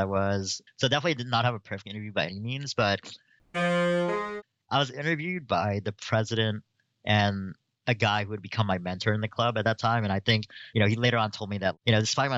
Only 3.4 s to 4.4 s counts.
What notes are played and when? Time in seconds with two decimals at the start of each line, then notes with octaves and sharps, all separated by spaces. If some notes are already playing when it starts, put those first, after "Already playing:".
3.54 F3
4.08 G#3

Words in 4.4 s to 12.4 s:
I was interviewed by the president and a guy who had become my mentor in the club at that time. And I think, you know, he later on told me that, you know, despite my